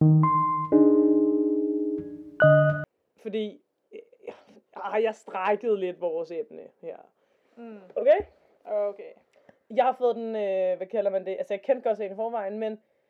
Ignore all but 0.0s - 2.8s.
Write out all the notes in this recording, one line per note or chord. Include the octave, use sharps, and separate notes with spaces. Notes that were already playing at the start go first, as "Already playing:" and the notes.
D#3
C6
D4 D#4 G#4
D3 D#5 F#6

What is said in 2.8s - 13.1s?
Fordi øh, ah, jeg strækkede lidt vores emne her. Mm. Okay? Okay. Jeg har fået den, øh, hvad kalder man det? Altså, jeg kendte godt sagen i forvejen, men